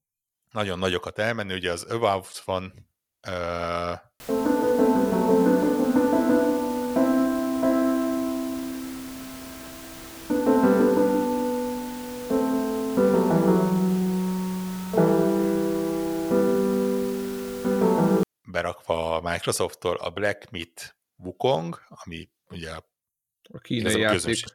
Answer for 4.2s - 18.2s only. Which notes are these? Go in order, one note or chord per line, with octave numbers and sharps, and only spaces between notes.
A3 C4
B3 D4
B3 D4
A3 C4
G3 B3
F#3 A3
A3 C4
B3 D4
B3 D4
A3 C4
B3 D4
C4 E4
B3 D4
C4 E4
C4 E4
B3 D4
A3 C4
G3 B3
B3 D4
B3 D4
A3 C4
G3 B3
F#3 A3
E3 G3
F#3
A3
E3 G3
G3 B3
G3 B3
F#3 A3
E3 G3